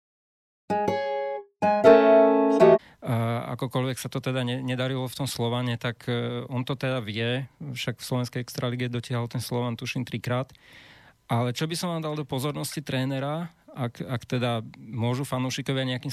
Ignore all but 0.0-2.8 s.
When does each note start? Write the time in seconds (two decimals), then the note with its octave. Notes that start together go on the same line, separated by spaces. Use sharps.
0.70 G#3
0.88 G#4 C#5
1.62 G#3 G#5
1.84 A3 C#4 A4 A#4 E5
2.60 E3 A3 F#4 G4 D#5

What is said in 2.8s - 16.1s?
A akokoľvek sa to teda ne, nedarilo v tom Slovane, tak e, on to teda vie, však v Slovenskej extralíge dotiahol ten Slovan tuším trikrát. Ale čo by som vám dal do pozornosti trénera, ak, ak teda môžu fanúšikovia nejakým